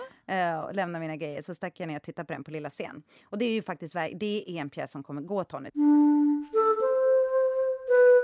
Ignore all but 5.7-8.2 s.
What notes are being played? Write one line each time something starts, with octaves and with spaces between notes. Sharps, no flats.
D4
A4
C5
B4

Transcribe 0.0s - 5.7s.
Ja. Och lämnade mina grejer. Så stack jag ner och tittade på den på lilla scen. Och det är ju faktiskt det är en pjäs som kommer gå, Tony.